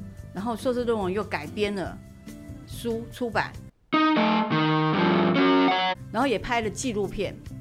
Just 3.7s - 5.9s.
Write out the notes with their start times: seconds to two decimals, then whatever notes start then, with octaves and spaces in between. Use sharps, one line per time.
3.94 D#4
4.17 A3 D#5
4.52 D#3
4.93 G2 F3
5.36 C#4 F#4
5.68 C#5 F#5